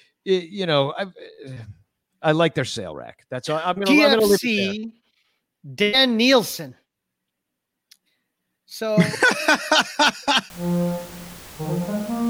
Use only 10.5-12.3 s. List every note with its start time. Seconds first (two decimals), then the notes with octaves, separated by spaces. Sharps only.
10.51 F3
11.59 D#3
11.68 F3
11.88 G#3
12.06 A#3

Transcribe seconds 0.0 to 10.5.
y- you know, I, I like their sale rack. That's all. I'm gonna, I'm gonna leave. TFC, Dan Nielsen. So